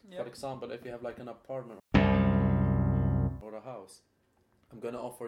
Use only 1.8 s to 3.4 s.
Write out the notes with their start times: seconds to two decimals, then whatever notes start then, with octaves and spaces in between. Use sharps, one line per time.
1.94 C2 F#2